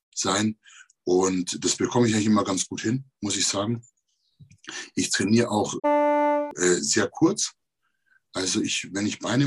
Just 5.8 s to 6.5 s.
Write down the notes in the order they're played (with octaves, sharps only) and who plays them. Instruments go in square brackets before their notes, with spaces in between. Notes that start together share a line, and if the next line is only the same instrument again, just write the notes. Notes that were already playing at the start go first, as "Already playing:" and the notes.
[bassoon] D4